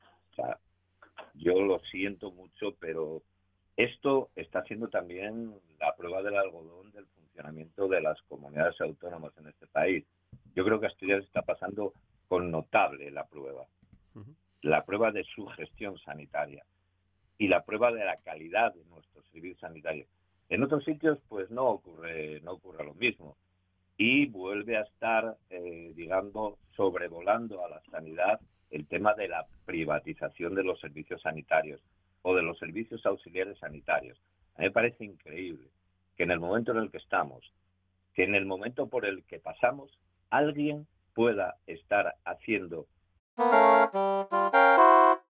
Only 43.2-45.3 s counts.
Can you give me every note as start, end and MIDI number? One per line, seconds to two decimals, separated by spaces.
43.39 43.51 58
43.39 43.51 59
43.52 43.84 57
43.52 43.84 61
43.52 43.84 70
43.52 43.84 77
43.94 44.21 55
44.32 44.47 55
44.32 44.47 65
44.53 44.76 61
44.53 44.76 70
44.53 44.76 77
44.53 44.76 79
44.77 45.12 64
44.77 45.12 66
44.77 45.12 72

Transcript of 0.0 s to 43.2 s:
O sea, yo lo siento mucho, pero esto está siendo también la prueba del algodón del funcionamiento de las comunidades autónomas en este país. Yo creo que Asturias está pasando con notable la prueba. La prueba de su gestión sanitaria y la prueba de la calidad de nuestros servicios sanitarios. En otros sitios, pues no ocurre, no ocurre lo mismo. Y vuelve a estar, eh, digamos, sobrevolando a la sanidad el tema de la privatización de los servicios sanitarios o de los servicios auxiliares sanitarios. A mí me parece increíble que en el momento en el que estamos, que en el momento por el que pasamos, alguien pueda estar haciendo